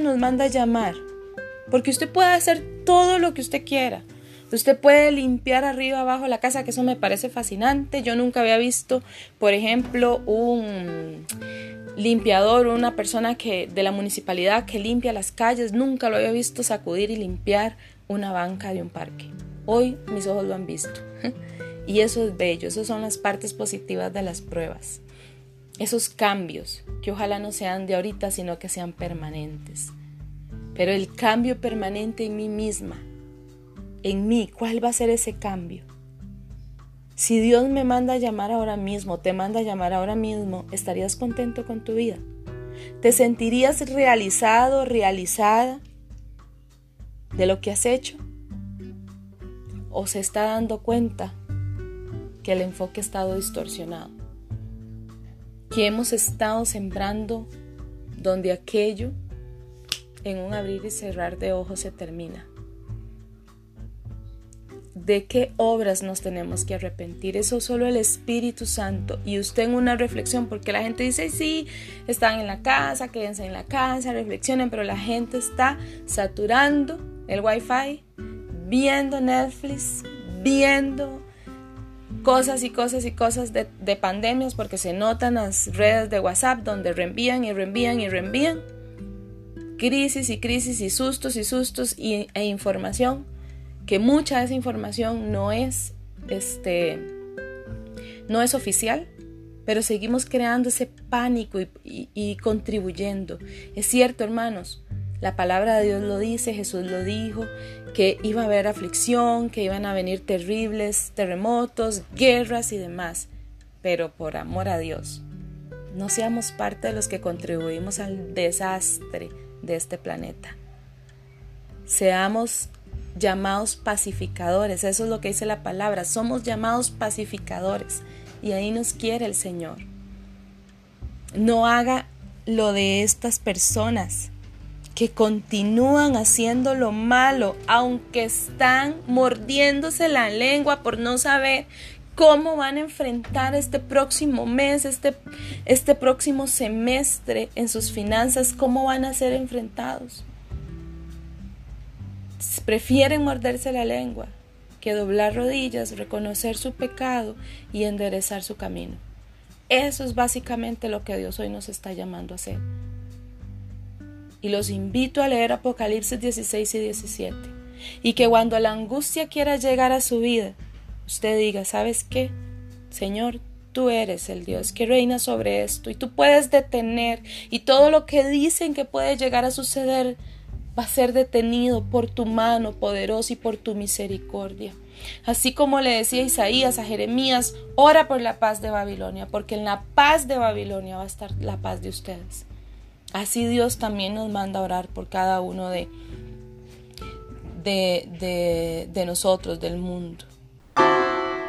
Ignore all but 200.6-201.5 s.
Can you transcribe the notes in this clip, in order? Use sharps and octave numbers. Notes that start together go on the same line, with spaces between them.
E4 F#4 C5 A5 D6